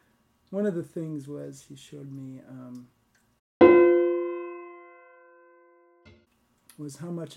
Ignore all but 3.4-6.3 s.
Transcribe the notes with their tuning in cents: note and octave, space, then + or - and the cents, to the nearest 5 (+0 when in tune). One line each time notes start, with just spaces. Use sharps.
F4 +0 C5 -45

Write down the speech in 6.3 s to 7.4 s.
was how much